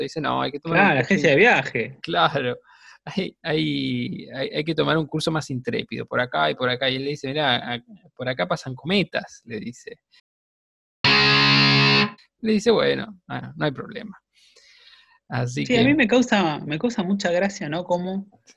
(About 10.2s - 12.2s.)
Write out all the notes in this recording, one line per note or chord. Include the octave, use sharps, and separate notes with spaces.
C#3 G#3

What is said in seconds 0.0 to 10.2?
dice, no, hay que tomar... Claro, la agencia de viaje. Claro hay, hay, hay, que tomar un curso más intrépido, por acá y por acá. Y él le dice, mira, por acá pasan cometas, le dice.